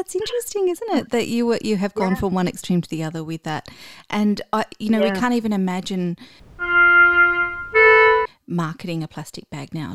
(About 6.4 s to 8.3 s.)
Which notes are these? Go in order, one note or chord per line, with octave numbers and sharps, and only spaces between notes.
F4
A4 B4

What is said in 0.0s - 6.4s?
that's interesting, isn't it? That you were, you have gone Yeah. from one extreme to the other with that, and I, you know, we can't even imagine